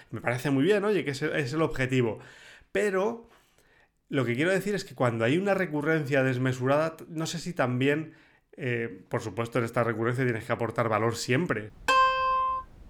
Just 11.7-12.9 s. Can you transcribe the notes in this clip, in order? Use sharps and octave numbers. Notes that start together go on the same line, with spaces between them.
C5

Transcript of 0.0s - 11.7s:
Me parece muy bien, oye, que ese es el objetivo. Pero lo que quiero decir es que cuando hay una recurrencia desmesurada, no sé si también eh, por supuesto, en esta recurrencia tienes que aportar valor siempre.